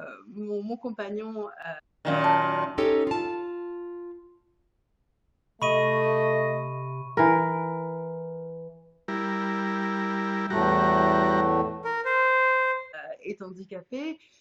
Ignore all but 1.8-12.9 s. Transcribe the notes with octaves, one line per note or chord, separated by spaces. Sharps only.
F#2 A#2 D#3
A5
C#4 D#4 G4 A4 C#5
F4 A5
C3 A3 D#5 B5 C#6 D#7
E3 A#4
G3 E4 A#4
E2 A2 G3 A3 F#4 A#5
A#4
C5